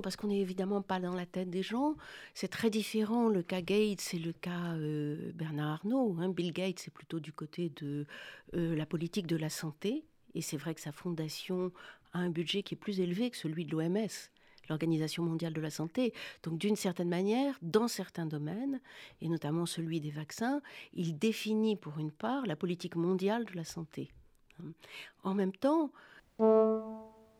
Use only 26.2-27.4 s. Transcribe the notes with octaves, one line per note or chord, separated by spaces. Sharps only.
A3